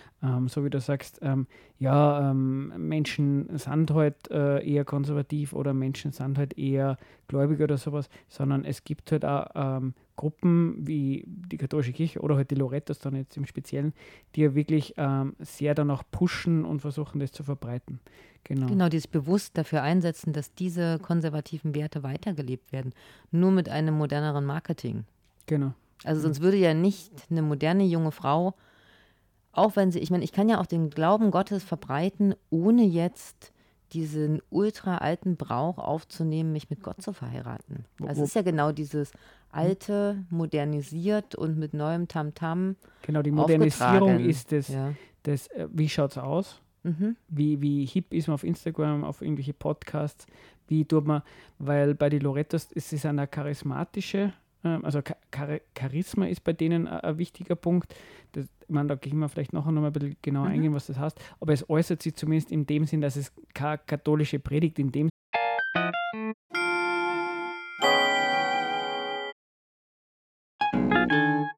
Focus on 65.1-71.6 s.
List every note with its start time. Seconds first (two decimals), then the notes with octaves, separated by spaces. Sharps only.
65.34 A#4 D5 F5 G#5 A5
65.59 G6
65.75 F3 E4 D#5 F#5
65.94 F5
66.13 A3
66.55 F4 A5 F6 C7 D7
67.82 G#3 B3 C#4 G5 B6 G7
70.61 G#5
70.73 B1 G2 C#3 G#3
70.91 F4 G#4
71.10 D3 D#3 A4 G#5